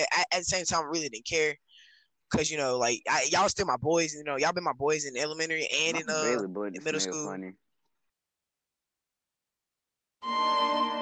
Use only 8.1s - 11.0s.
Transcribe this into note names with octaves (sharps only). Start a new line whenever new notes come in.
A#3 D4 D#4 C6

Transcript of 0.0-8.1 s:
at, at the same time, I really didn't care. Cause you know, like I, y'all still my boys, you know, y'all been my boys in elementary and in My uh in middle school. Funny.